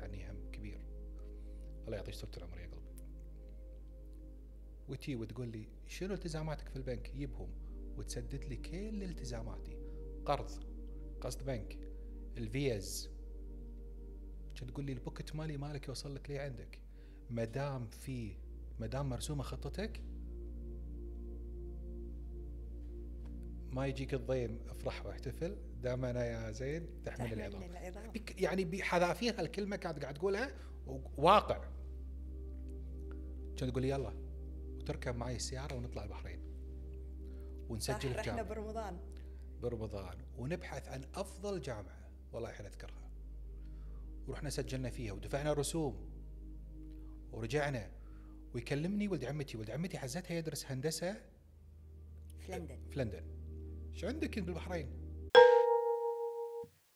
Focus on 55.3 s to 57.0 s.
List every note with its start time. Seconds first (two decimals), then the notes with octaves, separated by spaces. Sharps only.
55.35 A#4 B4 G#5 A#5